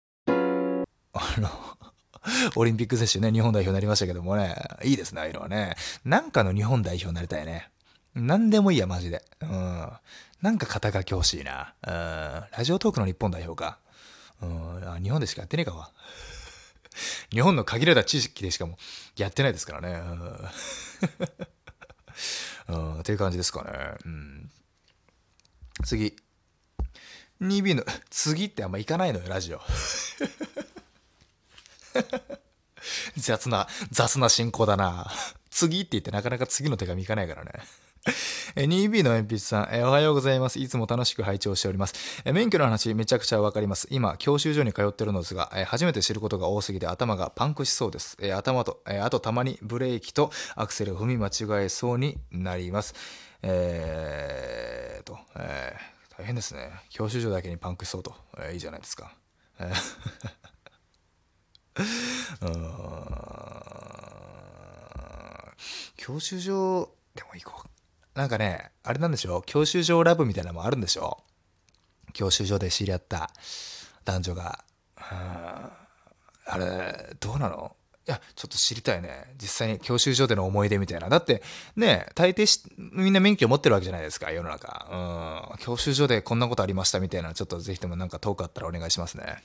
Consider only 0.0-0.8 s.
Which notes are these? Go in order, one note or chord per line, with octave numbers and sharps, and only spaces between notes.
F#3 C#4 F4 G#4 B4